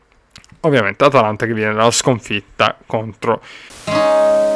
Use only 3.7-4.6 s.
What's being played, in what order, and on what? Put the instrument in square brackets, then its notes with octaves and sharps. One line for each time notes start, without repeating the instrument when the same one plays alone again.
[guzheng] G#3
C#4
D#4